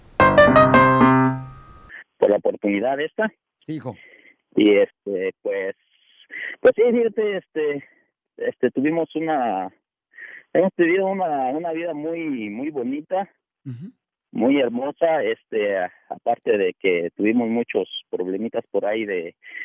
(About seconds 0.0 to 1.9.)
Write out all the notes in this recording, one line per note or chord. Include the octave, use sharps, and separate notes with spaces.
G1 C5
D5
C3
D#5
C3 C5
C3